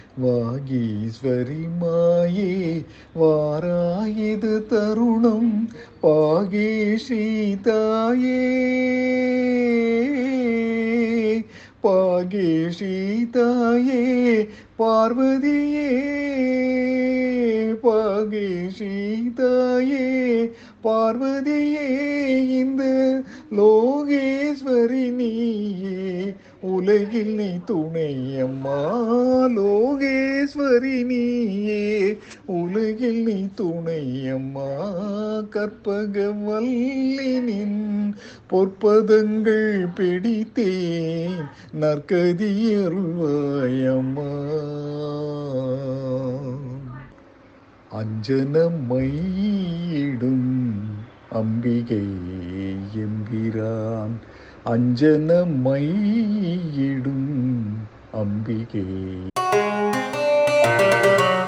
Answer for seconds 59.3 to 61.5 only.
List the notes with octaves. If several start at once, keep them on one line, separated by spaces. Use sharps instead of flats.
F#4
G#3
C4
D4
D4
A#2
G3
A#2
G3
F#3